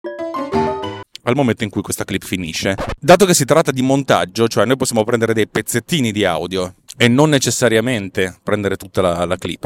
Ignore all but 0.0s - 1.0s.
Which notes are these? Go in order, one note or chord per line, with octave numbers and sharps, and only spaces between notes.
F4 D5
E4
C#4 D4 C6
F#1 D#2 A#3 G4 F#5 A5
D#5
G#2 B4 F#7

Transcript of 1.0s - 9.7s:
al momento in cui questa clip finisce. Dato che si tratta di montaggio, cioè noi possiamo prendere dei pezzettini di audio e non necessariamente prendere tutta la, la clip.